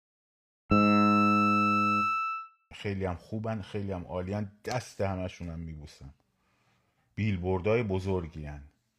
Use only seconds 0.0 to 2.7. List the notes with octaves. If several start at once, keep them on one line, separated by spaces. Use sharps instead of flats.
G#2 E6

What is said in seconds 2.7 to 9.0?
خیلی هم خوبن خیلی هم عالیان دست همشون هم میبوسن. بیل بردای بزرگی هن.